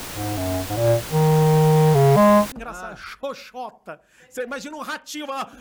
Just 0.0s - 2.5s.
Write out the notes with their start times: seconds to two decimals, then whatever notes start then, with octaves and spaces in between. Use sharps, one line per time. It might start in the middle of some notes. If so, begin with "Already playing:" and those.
0.15 G#2
0.37 F#2
0.70 G#2
0.77 A#2
1.10 D#3
1.95 C#3
2.16 G#3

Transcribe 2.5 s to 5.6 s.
engraçado. Xoxota. Você imagina um ratinho lá.